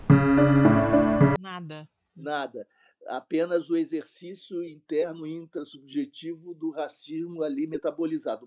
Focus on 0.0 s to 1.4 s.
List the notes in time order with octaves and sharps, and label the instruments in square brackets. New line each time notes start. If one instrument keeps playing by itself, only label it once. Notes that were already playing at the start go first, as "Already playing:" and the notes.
[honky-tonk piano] C#3
D4
A2
D4
C#3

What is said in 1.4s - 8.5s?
Nada. Nada. Apenas o exercício interno intrasubjetivo do racismo ali metabolizado.